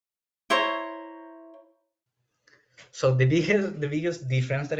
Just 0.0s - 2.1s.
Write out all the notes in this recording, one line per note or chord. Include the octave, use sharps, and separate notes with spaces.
E4 C5 C#5 A#5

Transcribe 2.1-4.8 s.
So the biggest the biggest difference that